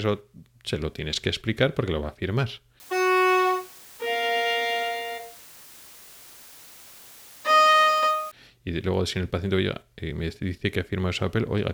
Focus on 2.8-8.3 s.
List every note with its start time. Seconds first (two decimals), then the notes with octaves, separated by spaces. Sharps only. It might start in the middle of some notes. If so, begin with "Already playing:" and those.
2.90 F#4
4.02 A#4 F5
7.46 D#5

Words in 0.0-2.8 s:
o se lo tienes que explicar porque lo va a firmar.